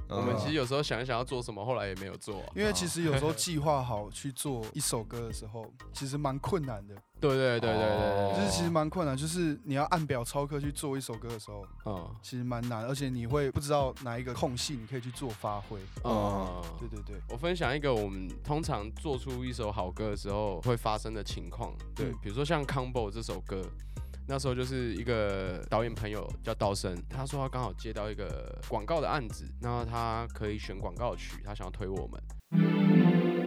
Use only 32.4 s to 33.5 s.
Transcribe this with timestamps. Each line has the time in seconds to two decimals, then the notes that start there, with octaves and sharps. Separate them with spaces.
32.50 E3 G3 D4 A4
32.89 F3 B3 F4